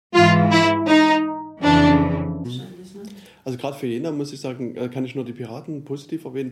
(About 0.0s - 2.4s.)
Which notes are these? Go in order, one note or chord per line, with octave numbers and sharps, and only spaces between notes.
G#2 E3 F4
E4
D#4
F2 C#3 E3 D4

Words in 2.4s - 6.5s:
wahrscheinlich. Ne? Also gerade für Jena muss ich sagen, äh, kann ich nur die Piraten positiv erwähnen,